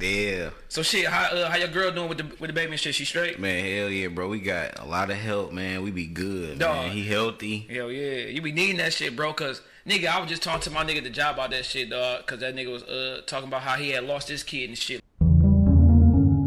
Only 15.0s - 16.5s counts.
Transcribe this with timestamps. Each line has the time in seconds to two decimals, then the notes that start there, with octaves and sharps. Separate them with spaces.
15.21 E2 C#3 E3
15.44 G3
15.66 E2 C#3 C#4
15.78 A#3
15.89 A#3
16.01 A#3
16.13 G2 D3 C#4